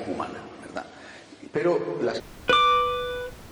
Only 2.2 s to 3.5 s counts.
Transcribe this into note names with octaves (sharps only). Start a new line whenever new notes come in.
B4 D6